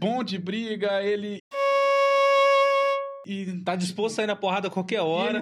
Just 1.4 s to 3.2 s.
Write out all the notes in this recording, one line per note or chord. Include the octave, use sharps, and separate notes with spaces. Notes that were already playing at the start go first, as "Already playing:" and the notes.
C#5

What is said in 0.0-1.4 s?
bom de briga, ele.